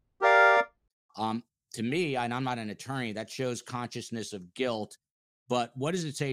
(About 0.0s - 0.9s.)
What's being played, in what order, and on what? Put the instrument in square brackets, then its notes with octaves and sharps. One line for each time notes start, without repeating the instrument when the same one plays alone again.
[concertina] G4 A#4 D5 F5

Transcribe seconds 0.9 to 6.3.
Um, to me, and I'm not an attorney, that shows consciousness of guilt. But what does it say